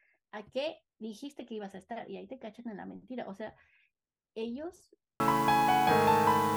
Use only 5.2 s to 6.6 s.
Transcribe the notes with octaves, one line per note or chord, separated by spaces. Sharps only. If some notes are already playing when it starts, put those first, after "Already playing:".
Already playing: C#3 E3 A3 C#4 E6
B5
G#5
F#5
G#2 D#3 A3 G#5
A5
B5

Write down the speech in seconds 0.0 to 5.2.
a qué dijiste que ibas a estar y ahí te cachan en la mentira. O sea, ellos